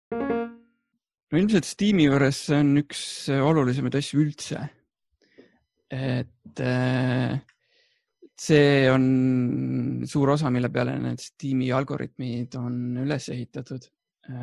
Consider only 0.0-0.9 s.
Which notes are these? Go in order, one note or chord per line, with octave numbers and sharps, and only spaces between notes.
A#3
C#4
A#3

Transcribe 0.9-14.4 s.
no ilmselt Steam'i juures see on üks olulisemaid asju üldse. et see on suur osa, mille peale need Steam'i algoritmid on üles ehitatud